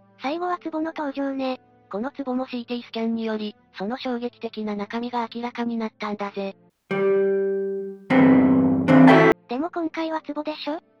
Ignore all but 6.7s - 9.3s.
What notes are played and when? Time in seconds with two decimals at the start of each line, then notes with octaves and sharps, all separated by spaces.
6.91 G3
8.10 E2 G2 B3 C4
8.88 E3 C4 D4
9.07 E4 F#4 A4 E5 G5 A5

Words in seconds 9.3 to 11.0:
でも今回は壺でしょ？